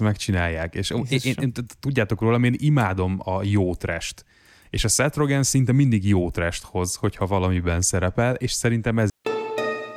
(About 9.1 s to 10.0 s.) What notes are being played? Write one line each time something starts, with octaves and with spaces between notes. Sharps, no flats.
A4
D#5